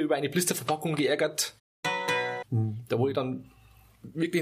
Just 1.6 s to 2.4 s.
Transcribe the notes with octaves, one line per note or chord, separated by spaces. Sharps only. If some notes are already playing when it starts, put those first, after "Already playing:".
F#3 B4
B2 B4